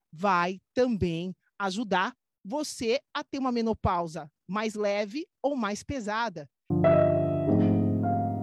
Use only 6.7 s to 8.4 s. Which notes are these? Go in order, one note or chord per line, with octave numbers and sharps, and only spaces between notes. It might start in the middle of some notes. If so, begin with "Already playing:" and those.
Already playing: G2 D3 F3
E5
D#5
G#2 F3 A3 C4
F5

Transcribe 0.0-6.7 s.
vai também ajudar você a ter uma menopausa mais leve ou mais pesada.